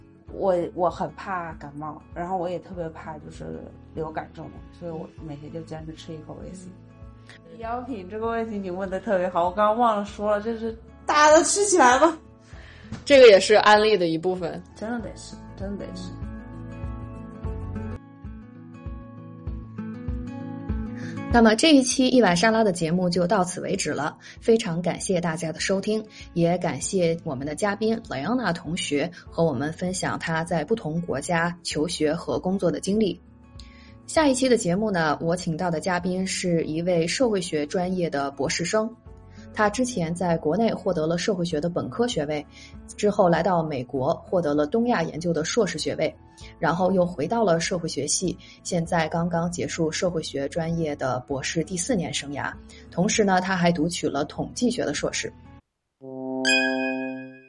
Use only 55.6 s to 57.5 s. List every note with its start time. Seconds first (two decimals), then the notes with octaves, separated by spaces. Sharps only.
56.03 C3
56.45 G6 G#6 D#7